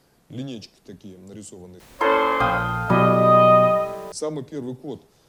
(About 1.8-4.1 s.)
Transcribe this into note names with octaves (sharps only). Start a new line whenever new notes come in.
A#2 C#4 E4 A4 C5 C6
A#1 F5 G5 D#6
B2 F#3 G3 E4 D#5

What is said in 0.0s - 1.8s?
линейки такие нарисованные.